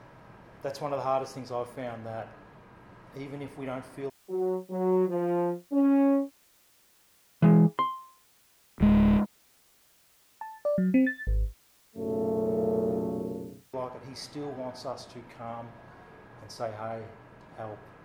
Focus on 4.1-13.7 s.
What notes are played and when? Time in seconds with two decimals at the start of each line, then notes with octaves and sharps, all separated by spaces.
4.28 F#3
4.70 F#3
5.08 F3
5.72 C#4
7.42 E3 G#3
7.79 C6
8.81 D1 G#3
10.41 A5
10.65 D5
10.78 F#3
10.94 C4
11.07 A6
11.27 G#1
11.96 B1 F#2 A#2 C#3 A3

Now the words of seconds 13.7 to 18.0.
like it, He still wants us to come and say, hey, help,